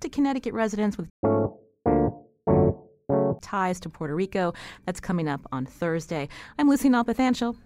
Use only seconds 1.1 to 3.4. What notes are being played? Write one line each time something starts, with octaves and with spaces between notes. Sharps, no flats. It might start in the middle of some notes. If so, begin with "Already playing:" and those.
G#2 F3 A3 C#4
D2 D3 F3 A#3
G1 F2 D3 F#3 A3
C#3 F#3 A3